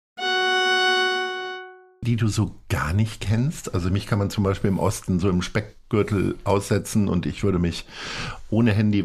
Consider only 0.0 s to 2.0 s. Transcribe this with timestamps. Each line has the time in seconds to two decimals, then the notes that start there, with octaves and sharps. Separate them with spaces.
0.20 F#4 F#5